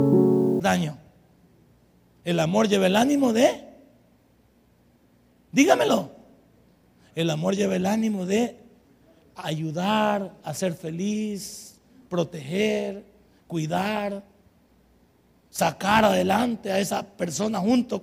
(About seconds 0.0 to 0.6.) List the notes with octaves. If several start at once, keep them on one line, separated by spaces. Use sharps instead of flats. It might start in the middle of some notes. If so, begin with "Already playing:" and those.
Already playing: C#3 A3
F#3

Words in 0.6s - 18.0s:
daño. El amor lleva el ánimo de... Dígamelo. El amor lleva el ánimo de ayudar, hacer feliz, proteger, cuidar, sacar adelante a esa persona junto